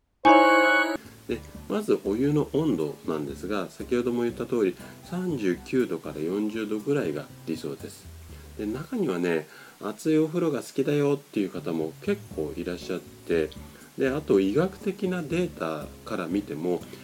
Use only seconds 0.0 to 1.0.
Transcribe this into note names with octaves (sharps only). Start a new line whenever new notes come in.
D#4 E4 C5 C#5 G#5 C#6 F#6